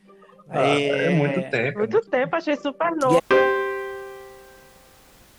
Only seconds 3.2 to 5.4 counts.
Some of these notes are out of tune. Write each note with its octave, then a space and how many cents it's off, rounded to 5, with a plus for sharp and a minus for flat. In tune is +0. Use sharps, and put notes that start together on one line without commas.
G4 +0 C5 +0